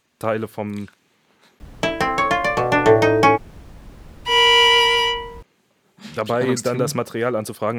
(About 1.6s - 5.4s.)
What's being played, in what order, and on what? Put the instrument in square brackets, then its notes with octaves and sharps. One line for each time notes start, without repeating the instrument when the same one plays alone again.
[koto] E4
C4
C#5
F4
D5
B2
D4
A2
D#4
C#4
[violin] A#4 B5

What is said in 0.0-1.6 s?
Teile vom